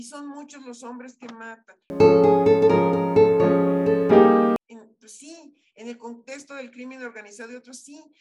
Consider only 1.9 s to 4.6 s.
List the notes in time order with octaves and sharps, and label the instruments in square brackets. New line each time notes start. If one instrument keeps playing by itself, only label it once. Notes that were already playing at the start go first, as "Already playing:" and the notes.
Already playing: [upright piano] F3 G#3 C#4
[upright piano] F3 G#3 C#4 [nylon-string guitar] A4
[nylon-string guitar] G#4
A4
A4
[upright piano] F3 G#3 C#4 [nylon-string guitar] A#4
[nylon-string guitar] A#4
A4
[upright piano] F3 G#3 C#4 [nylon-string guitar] C#5
[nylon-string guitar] A4
[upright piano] G3 A#3 D#4 G4 [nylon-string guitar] G#4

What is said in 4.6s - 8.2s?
En, pues sí, en el contexto del crimen organizado y otros sí,